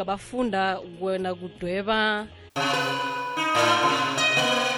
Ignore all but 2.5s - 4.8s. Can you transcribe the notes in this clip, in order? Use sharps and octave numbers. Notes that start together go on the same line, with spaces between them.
C3
B4
D#4
A2
C3
D#5
A#3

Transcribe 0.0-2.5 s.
bafunda wena kudweba